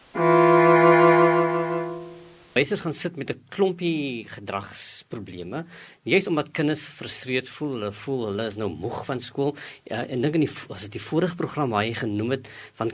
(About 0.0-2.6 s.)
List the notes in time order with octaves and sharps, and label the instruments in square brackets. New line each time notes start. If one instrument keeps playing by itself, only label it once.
[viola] E3 F4